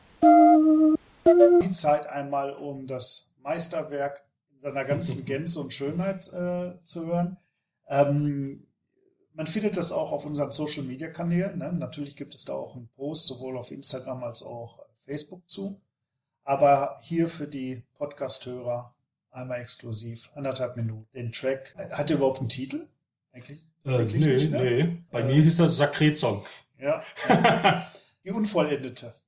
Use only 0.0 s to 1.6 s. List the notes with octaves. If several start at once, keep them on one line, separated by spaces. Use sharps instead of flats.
D#4 F5
F4 E5
D5